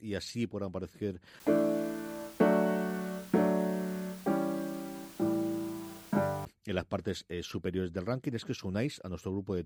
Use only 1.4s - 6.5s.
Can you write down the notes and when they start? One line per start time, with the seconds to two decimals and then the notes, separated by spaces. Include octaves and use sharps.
1.47 E3 A3 D4
2.40 F#3 A3 D4 F#4
3.33 F#3 A3 D4
4.26 E3 G3 C#4 G4
5.19 A2 E3 G3
6.13 G2 D3 G3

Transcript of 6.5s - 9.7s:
en las partes eh, superiores del ranking es que os unáis a nuestro grupo de